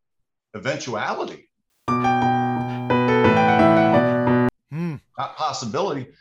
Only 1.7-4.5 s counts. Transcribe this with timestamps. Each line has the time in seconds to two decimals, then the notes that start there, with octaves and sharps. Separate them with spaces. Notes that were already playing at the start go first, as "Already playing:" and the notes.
1.88 B2 D6
2.04 G5
2.22 B2 G5
2.56 B2
2.90 B2 B4
3.08 A4
3.24 A2 E3 B4
3.37 G5
3.48 F#5
3.59 A2 E3 E5
3.77 F#5
3.93 B2 D5
4.27 B2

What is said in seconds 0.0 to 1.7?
eventuality,